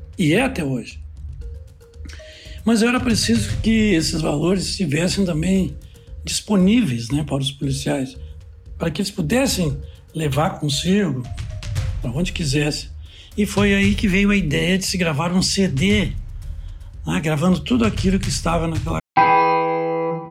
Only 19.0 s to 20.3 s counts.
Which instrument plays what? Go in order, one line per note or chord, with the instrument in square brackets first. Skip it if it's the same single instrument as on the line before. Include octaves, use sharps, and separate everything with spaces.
[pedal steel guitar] E3 G#4 [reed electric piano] G5 B5